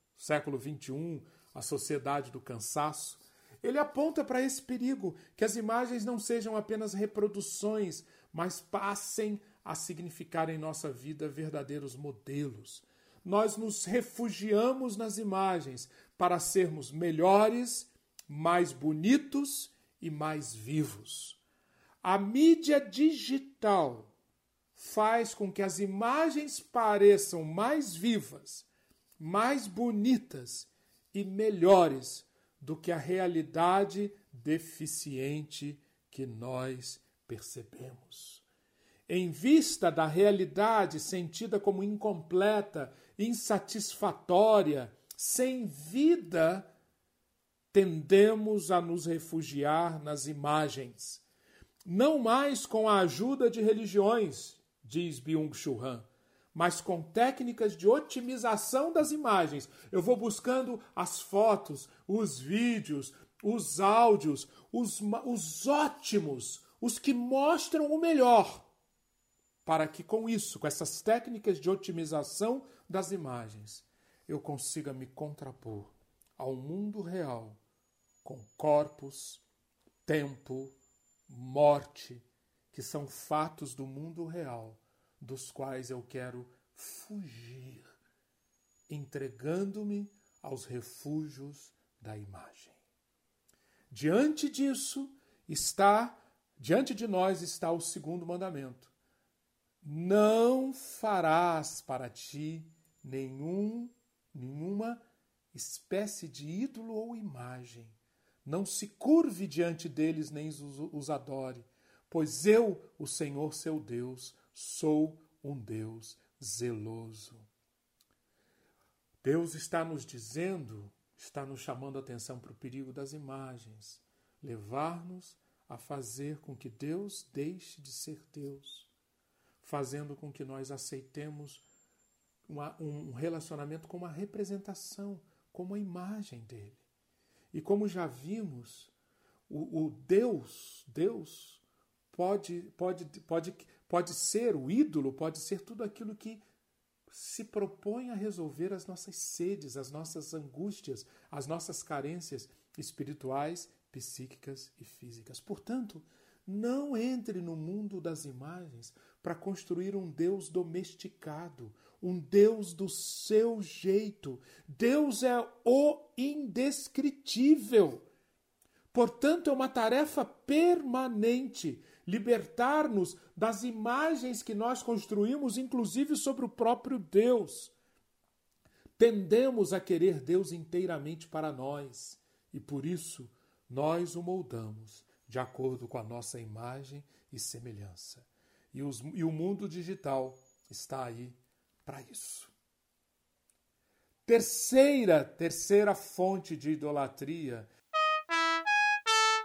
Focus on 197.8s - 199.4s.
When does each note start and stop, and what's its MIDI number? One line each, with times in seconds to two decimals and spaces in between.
197.94 198.17 75
198.30 198.59 64
198.66 198.95 80
199.07 199.39 69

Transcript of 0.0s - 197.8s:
século XXI, a sociedade do cansaço, ele aponta para esse perigo, que as imagens não sejam apenas reproduções, mas passem a significar em nossa vida verdadeiros modelos. Nós nos refugiamos nas imagens para sermos melhores, mais bonitos e mais vivos. A mídia digital faz com que as imagens pareçam mais vivas, mais bonitas e melhores do que a realidade deficiente que nós percebemos. Em vista da realidade sentida como incompleta, insatisfatória, sem vida, tendemos a nos refugiar nas imagens. Não mais com a ajuda de religiões, diz Byung-Chul Han, mas com técnicas de otimização das imagens. Eu vou buscando as fotos, os vídeos, os áudios, os, os ótimos, os que mostram o melhor, para que com isso, com essas técnicas de otimização das imagens, eu consiga me contrapor ao mundo real com corpos, tempo, morte, que são fatos do mundo real dos quais eu quero fugir, entregando-me aos refúgios da imagem. Diante disso está, diante de nós está o segundo mandamento. Não farás para ti nenhum, nenhuma espécie de ídolo ou imagem. Não se curve diante deles nem os, adore, pois eu, o Senhor seu Deus, Sou um Deus zeloso. Deus está nos dizendo, está nos chamando a atenção para o perigo das imagens, levar-nos a fazer com que Deus deixe de ser Deus, fazendo com que nós aceitemos uma, um relacionamento com uma representação, com uma imagem dele. E como já vimos, o, o Deus, Deus pode, pode, pode, pode ser o ídolo, pode ser tudo aquilo que se propõe a resolver as nossas sedes, as nossas angústias, as nossas carências espirituais, psíquicas e físicas. Portanto, não entre no mundo das imagens para construir um Deus domesticado, um Deus do seu jeito. Deus é o indescritível. Portanto, é uma tarefa permanente libertar-nos das imagens que nós construímos, inclusive sobre o próprio Deus. Tendemos a querer Deus inteiramente para nós e por isso nós o moldamos de acordo com a nossa imagem e semelhança. E, os, e o mundo digital está aí para isso. Terceira, terceira fonte de idolatria